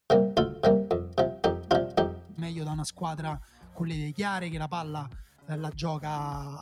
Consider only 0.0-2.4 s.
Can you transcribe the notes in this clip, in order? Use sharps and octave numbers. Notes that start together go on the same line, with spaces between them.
C3 G3 A#3
D2 F4 A4
C3 G3 A#3
F2
C3 F3
F2 D#4 G4
C3 F3 D4 F4
F2 D#4 G4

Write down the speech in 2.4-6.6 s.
meglio da una squadra con le idee chiare, che la palla eh, la gioca